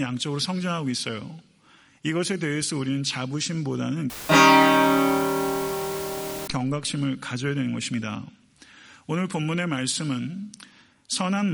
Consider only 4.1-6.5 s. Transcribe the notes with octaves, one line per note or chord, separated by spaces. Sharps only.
D#3 G3 C#4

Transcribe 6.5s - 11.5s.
경각심을 가져야 되는 것입니다. 오늘 본문의 말씀은 선한